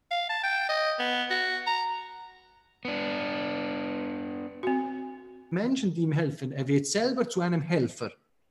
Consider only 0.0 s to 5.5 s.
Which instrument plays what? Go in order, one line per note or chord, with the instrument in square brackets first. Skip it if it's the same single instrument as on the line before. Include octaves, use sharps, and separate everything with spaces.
[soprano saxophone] F5
A5
G5
D#5
B3
F#4
A#5
[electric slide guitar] B3 D4
[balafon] C4 F#4